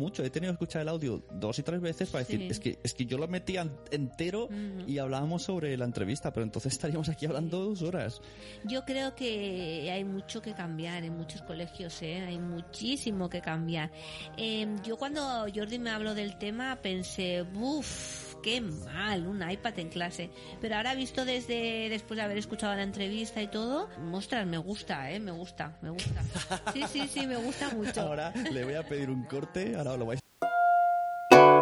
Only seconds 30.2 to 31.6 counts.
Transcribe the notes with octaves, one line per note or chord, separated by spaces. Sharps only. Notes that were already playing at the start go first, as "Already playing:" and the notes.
F5
D3 F#4 B4 E5 G#5